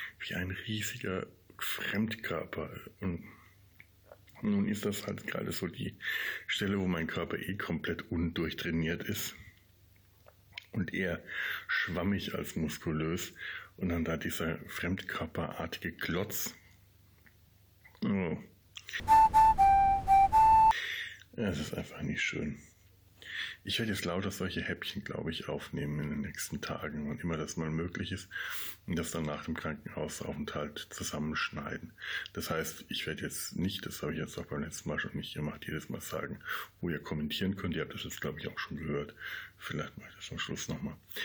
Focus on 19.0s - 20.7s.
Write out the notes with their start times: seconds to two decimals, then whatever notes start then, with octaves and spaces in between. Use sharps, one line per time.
19.09 A5
19.34 A5
19.58 G5
20.08 G5
20.32 A5